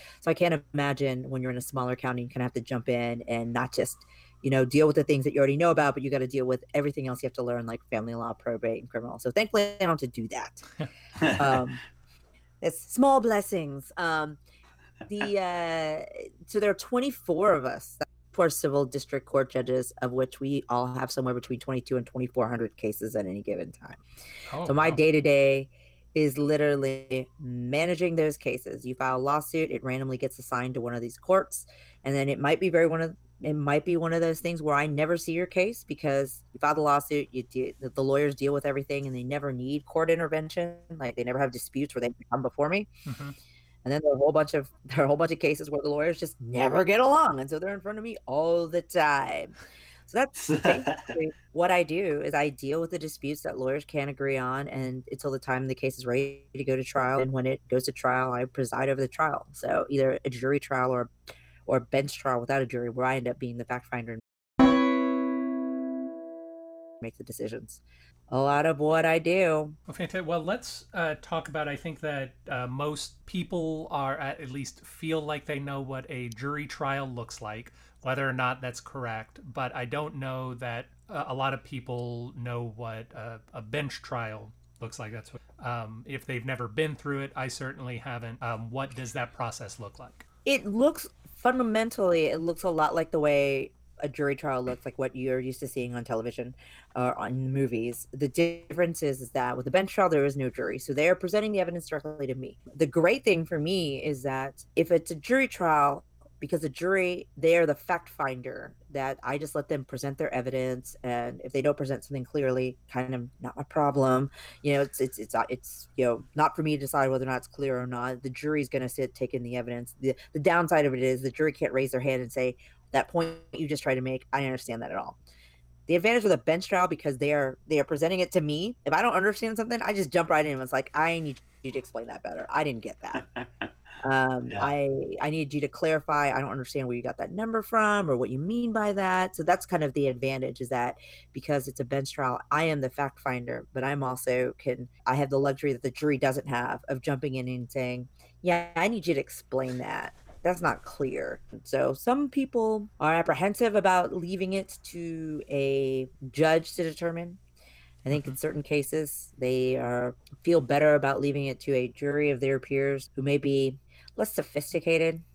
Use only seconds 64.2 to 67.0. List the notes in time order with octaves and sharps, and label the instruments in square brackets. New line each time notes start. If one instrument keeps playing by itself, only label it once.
[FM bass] C4 [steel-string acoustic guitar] E4 B4 C#5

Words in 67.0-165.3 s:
make the decisions. A lot of what I do. Well, fantastic. Well, let's uh, talk about. I think that uh, most people are at, at least feel like they know what a jury trial looks like, whether or not that's correct. But I don't know that uh, a lot of people know what a, a bench trial looks like. That's what. Um, if they've never been through it, I certainly haven't. Um, what does that process look like? It looks fundamentally, it looks a lot like the way a jury trial looks like what you're used to seeing on television or on movies. The difference is, is that with a bench trial, there is no jury. So they are presenting the evidence directly to me. The great thing for me is that if it's a jury trial, because the jury, they are the fact finder, that I just let them present their evidence. And if they don't present something clearly, kind of not my problem. You know, it's, it's, it's, it's, you know, not for me to decide whether or not it's clear or not. The jury's going to sit, take in the evidence. The, the downside of it is the jury can't raise their hand and say, that point you just tried to make, I understand that at all. The advantage with a bench trial because they are they are presenting it to me. If I don't understand something, I just jump right in and it's like, I need you to explain that better. I didn't get that. Um, Yeah. I I need you to clarify. I don't understand where you got that number from or what you mean by that. So that's kind of the advantage is that because it's a bench trial, I am the fact finder, but I'm also can I have the luxury that the jury doesn't have of jumping in and saying, "Yeah, I need you to explain that." That's not clear. So some people are apprehensive about leaving it to a judge to determine. I think in mm-hmm. certain cases they are feel better about leaving it to a jury of their peers who may be less sophisticated.